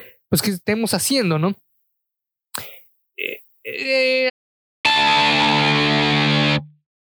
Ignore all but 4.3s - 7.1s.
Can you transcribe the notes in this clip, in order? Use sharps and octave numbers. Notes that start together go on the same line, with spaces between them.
D2 A5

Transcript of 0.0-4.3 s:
pues, que estemos haciendo, ¿no? Eh,